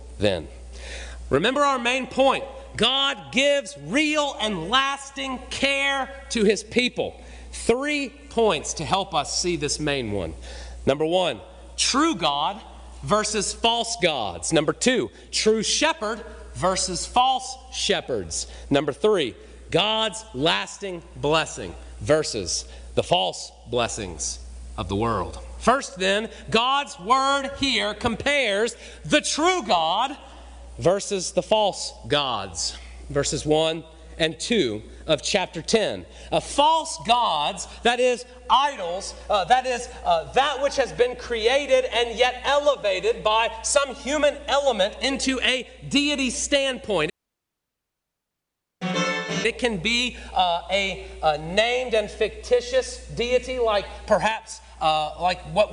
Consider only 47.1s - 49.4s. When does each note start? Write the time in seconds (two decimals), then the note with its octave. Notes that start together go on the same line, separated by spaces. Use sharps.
48.81 F3 F#3 B3
48.93 D4 A4 C5
49.28 F#2 G3 A3